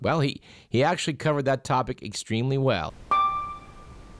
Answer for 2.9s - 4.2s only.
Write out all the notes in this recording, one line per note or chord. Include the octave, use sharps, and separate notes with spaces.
D6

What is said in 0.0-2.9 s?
Well, he, he actually covered that topic extremely well.